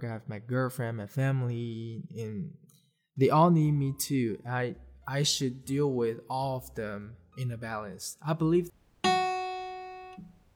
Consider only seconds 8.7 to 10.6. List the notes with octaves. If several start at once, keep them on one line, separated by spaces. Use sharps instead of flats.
F#4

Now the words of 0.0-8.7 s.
I have my girlfriend, my family, and they all need me too. I I should deal with all of them in a balance. I believe